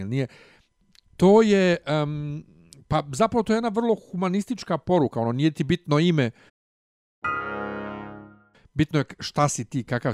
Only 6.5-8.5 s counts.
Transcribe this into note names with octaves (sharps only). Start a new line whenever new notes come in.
C#2 G#2 D#6 F6 B6 D#7